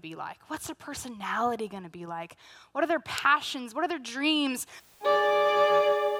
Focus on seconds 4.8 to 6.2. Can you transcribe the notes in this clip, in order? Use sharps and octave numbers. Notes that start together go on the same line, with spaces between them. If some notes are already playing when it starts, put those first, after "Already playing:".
G#4 D5